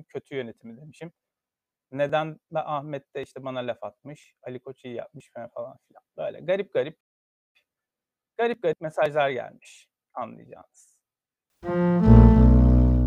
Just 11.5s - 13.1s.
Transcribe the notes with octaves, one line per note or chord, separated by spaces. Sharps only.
F3
A#1 A3
B1